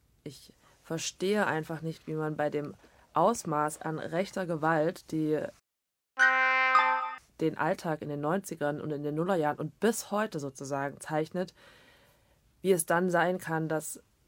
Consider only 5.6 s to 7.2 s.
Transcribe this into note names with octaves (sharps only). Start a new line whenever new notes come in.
C4 F#6 G6 A#6
A5 D#6